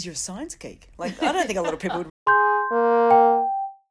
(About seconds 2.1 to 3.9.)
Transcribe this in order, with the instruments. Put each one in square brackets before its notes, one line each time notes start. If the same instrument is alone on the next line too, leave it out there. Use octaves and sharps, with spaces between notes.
[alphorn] G#4 [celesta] C6 G6
[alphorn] A#3
[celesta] G5